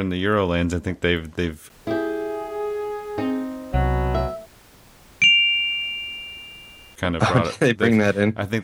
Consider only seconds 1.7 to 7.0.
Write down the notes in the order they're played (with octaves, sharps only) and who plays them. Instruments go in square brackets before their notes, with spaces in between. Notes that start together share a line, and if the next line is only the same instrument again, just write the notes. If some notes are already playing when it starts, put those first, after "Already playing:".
[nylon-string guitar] E4 G4 [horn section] G#4
[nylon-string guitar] C4 D#4
[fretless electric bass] C2 [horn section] B2 F#3
[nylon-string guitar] E5
[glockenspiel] D7 F7